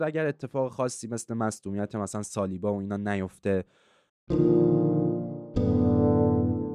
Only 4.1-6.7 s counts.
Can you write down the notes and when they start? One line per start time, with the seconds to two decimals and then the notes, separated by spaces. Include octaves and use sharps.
4.30 A#2 D3 D#3 F3
5.56 F#2 A2 D3 B3